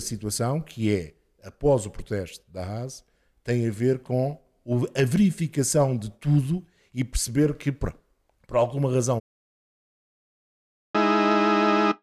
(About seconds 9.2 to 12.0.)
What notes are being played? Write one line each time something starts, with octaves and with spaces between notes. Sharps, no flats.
G#3 D#4 E4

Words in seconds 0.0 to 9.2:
situação, que é após o protesto da Haas, tem a ver com a verificação de tudo e perceber que, por, por alguma razão,